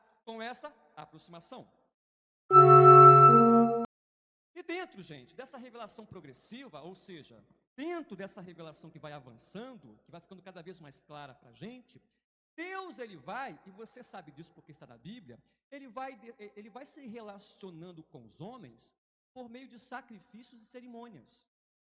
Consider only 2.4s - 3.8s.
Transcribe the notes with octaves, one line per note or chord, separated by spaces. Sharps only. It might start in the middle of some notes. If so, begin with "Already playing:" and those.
C#3 F#4 E6
A#3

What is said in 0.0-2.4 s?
com essa aproximação.